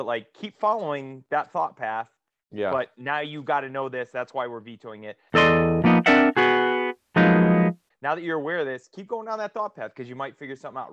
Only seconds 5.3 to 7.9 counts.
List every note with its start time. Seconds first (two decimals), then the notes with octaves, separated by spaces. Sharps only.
5.34 E2 A4 D5 D#5 C6
5.84 F3 A#3 B3 D#4
6.06 C4 D4 A#4 D5 E5 F#5
6.37 B3 F#4 G#4
7.16 F3 F#3 G#3 A#3 B3 D#4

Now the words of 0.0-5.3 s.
But like, keep following that thought path. Yeah. But now you got to know this. That's why we're vetoing it.